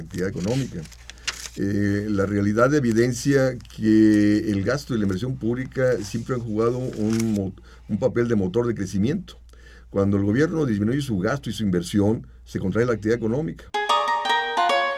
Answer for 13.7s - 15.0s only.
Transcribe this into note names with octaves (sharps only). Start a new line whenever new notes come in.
G#4
D5 A#5 C#6 D#6
A#5
A#4 G5
F4 F#5 A5
C#5